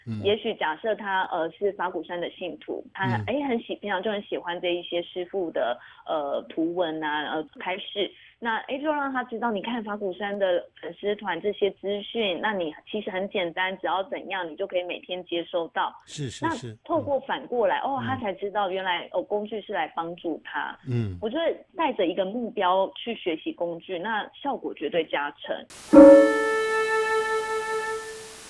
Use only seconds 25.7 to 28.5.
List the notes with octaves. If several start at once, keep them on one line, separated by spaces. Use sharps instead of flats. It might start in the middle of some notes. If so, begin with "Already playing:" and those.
D4 D#4 A4 C#5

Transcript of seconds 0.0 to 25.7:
嗯，也许假设他呃是法鼓山的信徒，他哎、嗯、很喜平常就很喜欢这一些师傅的呃图文啊呃开示。那哎，就让他知道，你看法鼓山的粉丝团这些资讯，那你其实很简单，只要怎样，你就可以每天接收到。是是是。那透过反过来，嗯、哦，他才知道原来哦，工具是来帮助他。嗯。我觉得带着一个目标去学习工具，那效果绝对加成。